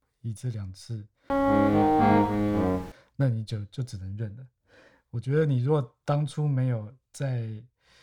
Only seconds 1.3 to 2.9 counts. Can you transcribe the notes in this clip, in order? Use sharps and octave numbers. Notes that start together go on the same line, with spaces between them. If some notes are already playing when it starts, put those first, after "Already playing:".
Already playing: C#4
G#2
D#3
G#2 A#3
G#2
F#2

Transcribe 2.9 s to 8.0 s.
那你就就只能认了。我觉得你如果当初没有在，